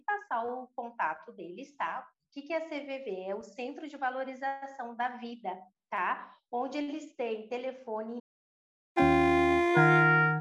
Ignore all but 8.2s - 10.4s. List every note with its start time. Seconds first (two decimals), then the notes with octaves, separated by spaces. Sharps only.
8.97 D#2 C#4 F4 G5
9.77 D#3 A#4 F#5 G#6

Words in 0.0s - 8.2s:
de passar o contato deles, tá? O que, que é a CVV? É o Centro de Valorização da Vida, tá? Onde eles têm telefone,